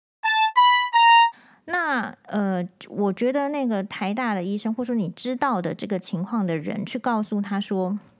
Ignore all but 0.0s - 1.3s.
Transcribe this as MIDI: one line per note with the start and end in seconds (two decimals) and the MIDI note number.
0.25 0.46 81
0.56 0.84 83
0.94 1.24 82